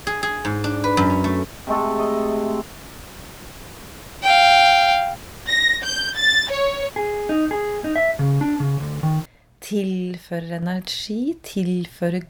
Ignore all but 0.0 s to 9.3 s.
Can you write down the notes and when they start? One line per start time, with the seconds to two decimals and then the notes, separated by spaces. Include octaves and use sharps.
0.07 G#4
0.23 G#4
0.45 G#2
0.64 D4
0.84 B4
0.97 F#2
1.10 C#4
1.24 A3
1.67 C3 G#3 A3 A4
1.99 D#5
4.23 F5 G5
5.48 A#6
5.84 G6
6.17 A6
6.51 C#5
6.96 G#4
7.29 D#4
7.51 G#4
7.84 D#4
7.96 E5
8.19 C#3
8.41 D4
8.60 C#3
8.80 D2
9.03 D#3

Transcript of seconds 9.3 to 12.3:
Tilfører energi, tilfører